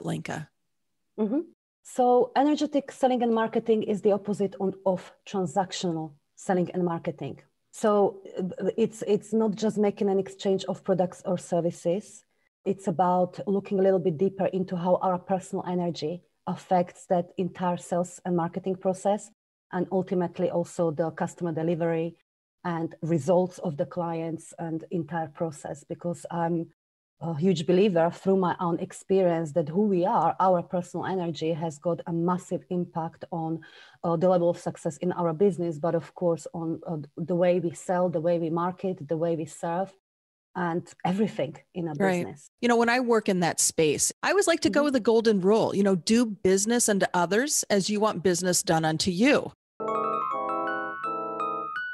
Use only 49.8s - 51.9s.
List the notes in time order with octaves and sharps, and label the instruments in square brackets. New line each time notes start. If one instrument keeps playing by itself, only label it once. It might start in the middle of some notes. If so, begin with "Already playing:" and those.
Already playing: [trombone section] C3 D#3 A3 [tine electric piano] E6
[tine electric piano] C#6
D#6
E6
D#6
C6
[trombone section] C#3 G#3 C4 E4 [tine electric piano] C#6
[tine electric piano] E6
F#6
[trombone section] D#3 A3 C4 E4 [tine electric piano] E6
[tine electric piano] D#6
F#6